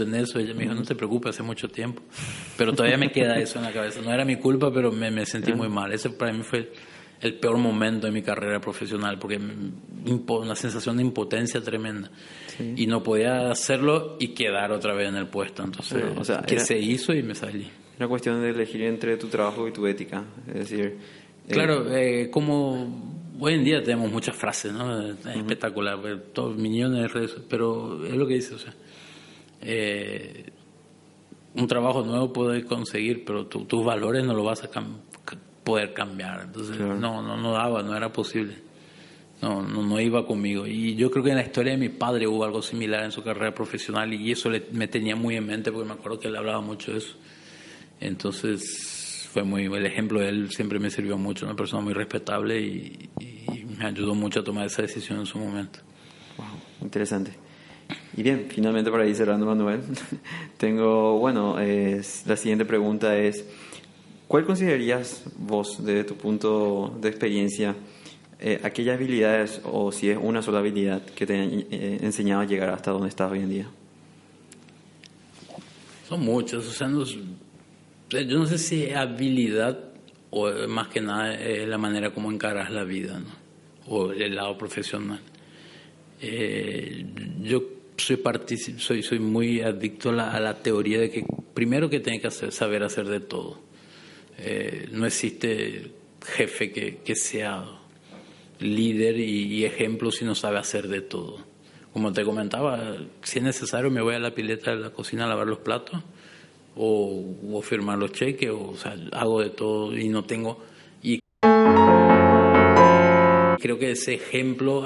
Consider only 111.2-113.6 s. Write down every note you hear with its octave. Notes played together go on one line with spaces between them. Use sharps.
A3 G#5
F#2
A#5
F3
F#2
A3
F#2
F3 B5